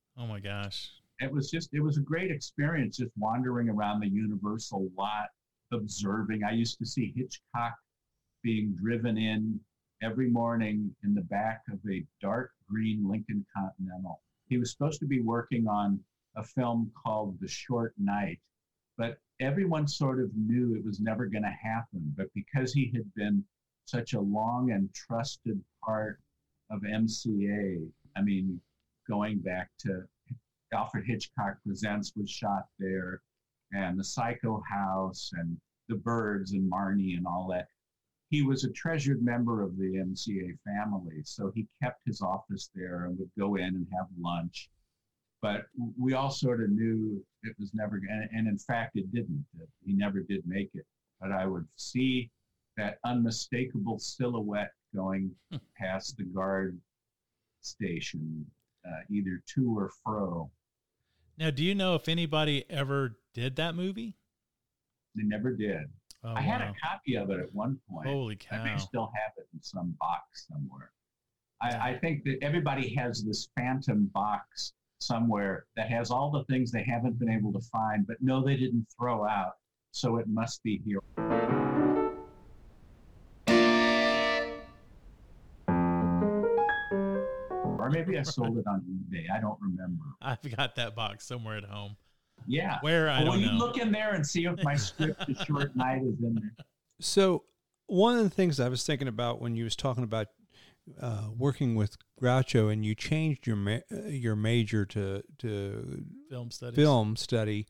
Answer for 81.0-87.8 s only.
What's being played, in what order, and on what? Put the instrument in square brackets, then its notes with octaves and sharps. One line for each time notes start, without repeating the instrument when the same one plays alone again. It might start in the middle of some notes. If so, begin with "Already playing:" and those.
[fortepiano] A2 E3
A#2 A3 A#3
C#2 G#2 B2
[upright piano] D4 D#4 F#4
[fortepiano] A4
[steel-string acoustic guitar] A#3 [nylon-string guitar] D4 F4 [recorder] D5 [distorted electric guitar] E5 A#5
[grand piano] F2
F2
G#3
A#4
G#5
G#6
G3
C5
F#4
E1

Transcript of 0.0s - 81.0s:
Oh my gosh! It was just, it was a great experience, just wandering around the Universal lot, observing. I used to see Hitchcock being driven in every morning in the back of a dark green Lincoln Continental. He was supposed to be working on a film called The Short Night, but everyone sort of knew it was never going to happen. But because he had been such a long and trusted part of MCA, I mean, going back to Alfred Hitchcock Presents was shot there, and the Psycho House, and the Birds, and Marnie, and all that. He was a treasured member of the MCA family, so he kept his office there and would go in and have lunch. But we all sort of knew it was never and, and in fact it didn't. He never did make it. But i would see that unmistakable silhouette going hmm. past the guard station uh, either to or fro. Now do you know if anybody ever did that movie? They never did. Oh, i had a copy of it at one point. Holy cow i may still have it in some box somewhere. I, I think that everybody has this phantom box somewhere that has all the things they haven't been able to find, but no, they didn't throw out. So it must be here.